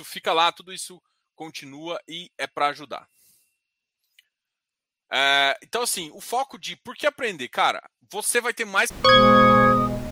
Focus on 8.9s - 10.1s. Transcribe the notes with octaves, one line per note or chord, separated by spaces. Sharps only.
B2 G#3 C5 C#6 D#6 G#6